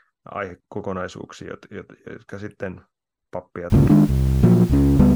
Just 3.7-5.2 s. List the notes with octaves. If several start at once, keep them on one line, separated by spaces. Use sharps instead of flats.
G1 C#2 A#2 C#3
D#3 G#3 D4
C2
A#2 F3 F#3
C#2 C#3
C#2 G3 B3